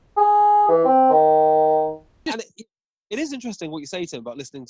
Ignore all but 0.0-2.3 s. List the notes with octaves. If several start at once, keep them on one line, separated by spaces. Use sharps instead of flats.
G#4
E3
C4
D#3